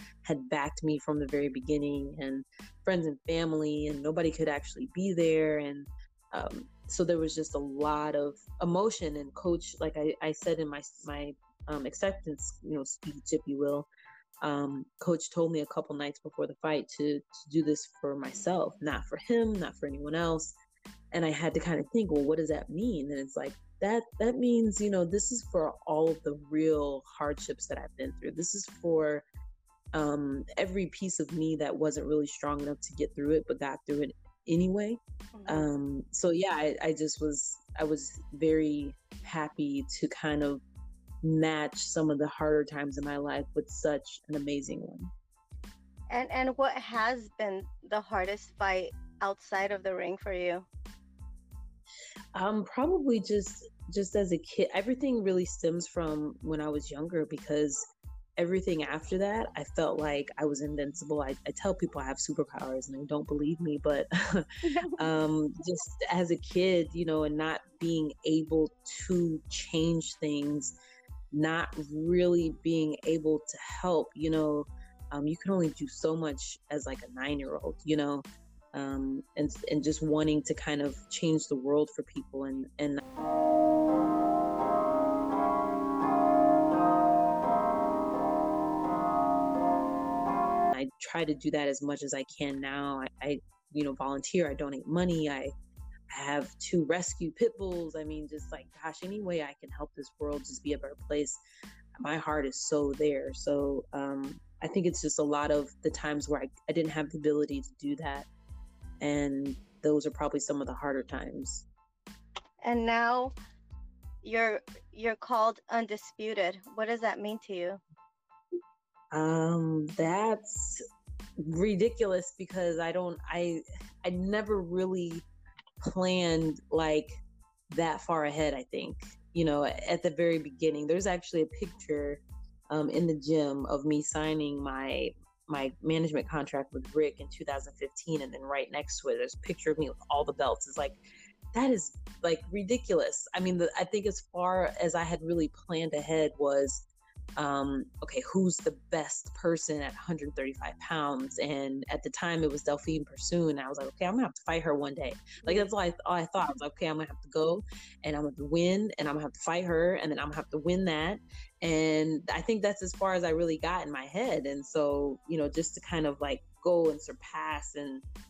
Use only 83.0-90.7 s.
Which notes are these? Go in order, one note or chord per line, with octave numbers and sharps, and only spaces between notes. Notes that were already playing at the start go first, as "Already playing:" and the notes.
Already playing: C4
D#3 A#3 D#4
C3 F3 G#3 C4
C#3 G#3 C4 D#4
C#3 G3 C#4
D#3 G#3 C#4 F4
F3 A#3 D#4
C#3 G3 C4 D#4
D#3 G3 C4 F4
C#3 F3 G#3
F3 A#3 F4
G3 C#4 F4